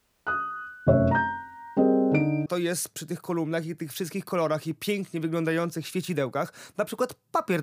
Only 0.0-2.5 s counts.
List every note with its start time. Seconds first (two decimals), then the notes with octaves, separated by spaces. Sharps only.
0.27 D#6 F#6
0.87 F1 F#2 C#5 E5
1.11 A#5 G6
1.76 G3 C4 G#4 A#4 D#5
2.11 D3 D#4 D7